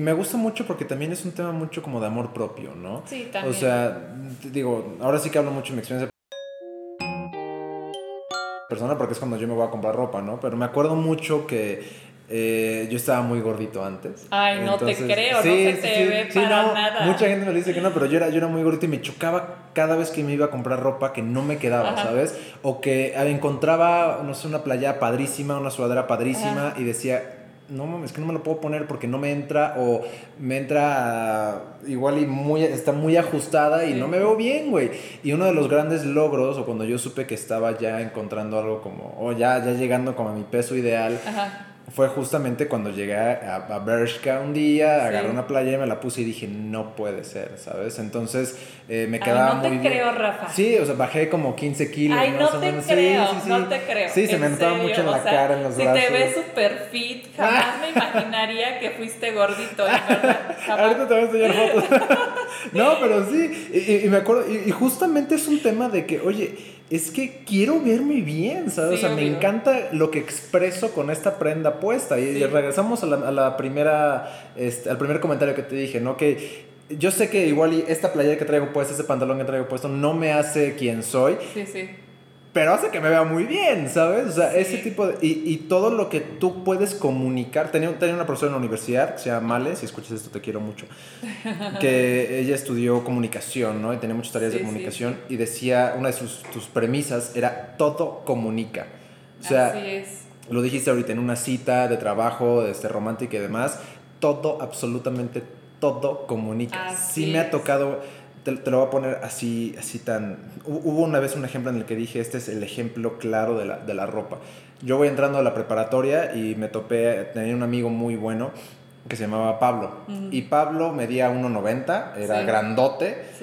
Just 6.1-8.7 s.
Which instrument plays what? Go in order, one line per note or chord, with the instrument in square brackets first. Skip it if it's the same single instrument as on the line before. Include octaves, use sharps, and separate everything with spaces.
[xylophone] C#5
[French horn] F4
[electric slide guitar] E2 F3 [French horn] C#5 [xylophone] G#5 E7
[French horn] D#3 [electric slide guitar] G4
[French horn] C#5 [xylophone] G7
[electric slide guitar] F#4 [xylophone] D6 F6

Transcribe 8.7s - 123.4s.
personal porque es cuando yo me voy a comprar ropa, ¿no? Pero me acuerdo mucho que eh, yo estaba muy gordito antes. Ay, no te creo, no se te ve para nada. Mucha gente me dice que no, pero yo era, yo era muy gordito y me chocaba cada vez que me iba a comprar ropa que no me quedaba, ¿sabes? O que encontraba, no sé, una playa padrísima, una sudadera padrísima y decía, no mames, es que no me lo puedo poner porque no me entra o me entra igual y muy, está muy ajustada y no me veo bien, güey. Y uno de los grandes logros, o cuando yo supe que estaba ya encontrando algo como, o ya, ya llegando como a mi peso ideal, Ajá fue justamente cuando llegué a, a Bershka un día, agarré una playa y me la puse y dije, no puede ser, ¿sabes? Entonces eh, me quedaba Ay, no muy te creo, Rafa. Sí, o sea, bajé como 15 kilos. Ay, no te creo, sí, sí, no te creo. Sí, se me notaba mucho en la cara, en los brazos. Si te ves súper fit, jamás me imaginaría que fuiste gordito, verdad. Ahorita te voy a enseñar fotos. no, pero sí, y, y me acuerdo, y, y justamente es un tema de que, oye, es que quiero verme bien, ¿sabes? o sea, me encanta lo que expreso con esta prenda puesta. Y regresamos a la, primera, este, al primer comentario que te dije, ¿no? Que yo sé que igual esta playera que traigo puesta, ese pantalón que traigo puesto, no me hace quien soy. Sí, sí pero hace que me vea muy bien, ¿sabes? O sea, ese tipo de... Y, y, todo lo que tú puedes comunicar. Tenía, tenía una profesora en la universidad que se llama Male, si escuchas esto te quiero mucho, que ella estudió comunicación, ¿no? Y tenía muchas tareas de comunicación y decía, una de sus, tus premisas era todo comunica. O sea, Así es. lo dijiste ahorita en una cita de trabajo, este, romántica y demás, todo, absolutamente todo comunica. Así sí me ha tocado te, lo voy a poner así, así tan... Hubo una vez un ejemplo en el que dije, este es el ejemplo claro de la, de la ropa. Yo voy entrando a la preparatoria y me topé, tenía un amigo muy bueno que se llamaba Pablo. Y Pablo medía 1,90, era grandote,